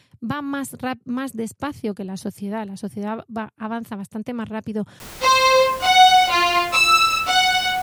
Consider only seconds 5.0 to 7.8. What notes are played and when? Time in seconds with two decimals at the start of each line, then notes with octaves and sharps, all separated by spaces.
5.22 C5
5.82 F#5
6.31 F4
6.73 E6
7.28 F#5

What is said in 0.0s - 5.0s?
va más, más despacio que la sociedad, la sociedad avanza bastante más rápido,